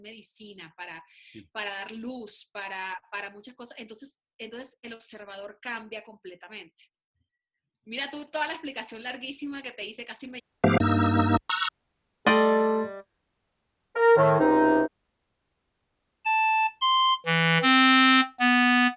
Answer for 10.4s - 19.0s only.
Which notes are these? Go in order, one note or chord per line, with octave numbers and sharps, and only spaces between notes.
G#2 F3 A3 B3 G4 F5
G2 A#3 D#4 E6
A#5 C#6 E6 F#6
G3 A3 A4 D5 D#5 C6 A6
A#4
A2 D#3
C#2 C3 D#4
A5
C6
E3
C4
B3